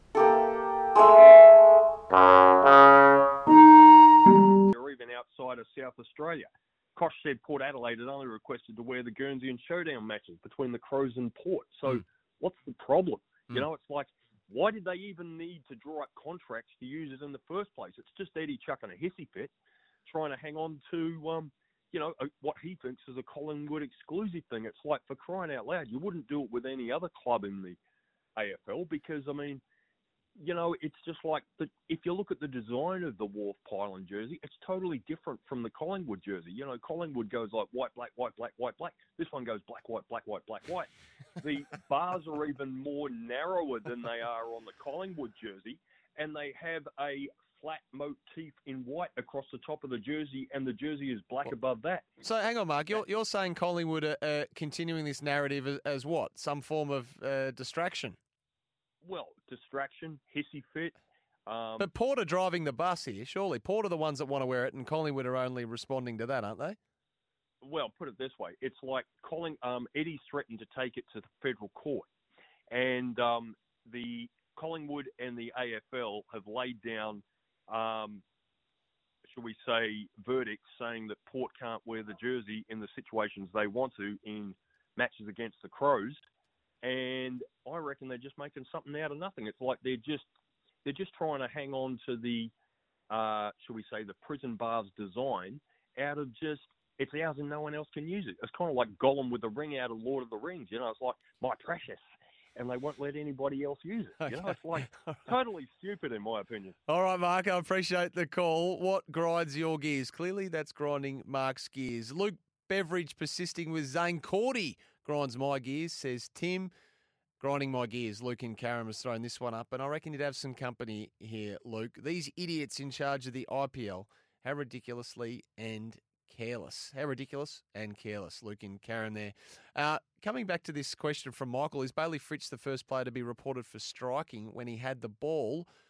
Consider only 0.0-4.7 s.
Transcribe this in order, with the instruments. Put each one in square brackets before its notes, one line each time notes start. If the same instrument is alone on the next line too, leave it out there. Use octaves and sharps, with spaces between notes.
[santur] A#3 G4 A4
G#3 A3 E5
[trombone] F#2
C#3
[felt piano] D#4 [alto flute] A#5
[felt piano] G3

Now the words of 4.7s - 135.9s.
or even outside of South Australia. Koch said Port Adelaide had only requested to wear the Guernsey and Showdown matches between the Crows and Port. So mm. what's the problem? Mm. You know, it's like, why did they even need to draw up contracts to use it in the first place? It's just Eddie chucking a hissy fit, trying to hang on to, um, you know, what he thinks is a Collingwood exclusive thing. It's like, for crying out loud, you wouldn't do it with any other club in the AFL because, I mean, you know, it's just like the, if you look at the design of the Wharf Pylon jersey, it's totally different from the Collingwood jersey. You know, Collingwood goes like white, black, white, black, white, black. This one goes black, white, black, white, black, white. The bars are even more narrower than they are on the Collingwood jersey, and they have a flat motif in white across the top of the jersey, and the jersey is black above that. So hang on, Mark. You're, you're saying Collingwood are uh, continuing this narrative as, as, what? Some form of uh, distraction? Well, distraction, hissy fit. Um, but Porter driving the bus here, surely. Porter the ones that want to wear it, and Collingwood are only responding to that, aren't they? Well, put it this way: it's like calling um, Eddie's threatened to take it to the federal court, and um, the Collingwood and the AFL have laid down, um, shall we say, verdicts saying that Port can't wear the jersey in the situations they want to in matches against the Crows and I reckon they're just making something out of nothing. It's like they're just they're just trying to hang on to the, uh, shall we say, the prison bars design out of just it's ours and no one else can use it. It's kind of like Gollum with the ring out of Lord of the Rings. You know, it's like my precious, and they won't let anybody else use it. You know, it's like totally stupid in my opinion. All right, Mark, I appreciate the call. What grinds your gears? Clearly, that's grinding Mark's gears. Luke Beveridge persisting with Zaine Cordy grinds my gears, says Tim. Grinding my gears, Luke and Karen has thrown this one up, and I reckon you'd have some company here, Luke. These idiots in charge of the IPL, how ridiculously and careless. How ridiculous and careless, Luke and Karen there. Uh, coming back to this question from Michael, is Bayley Fritsch the first player to be reported for striking when he had the ball?